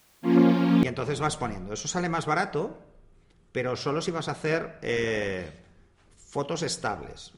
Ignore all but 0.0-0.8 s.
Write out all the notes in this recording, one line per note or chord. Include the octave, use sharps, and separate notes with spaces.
F3 A#3 C#4 F4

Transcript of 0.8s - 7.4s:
Y entonces vas poniendo. Eso sale más barato, pero solo si vas a hacer eh, fotos estables.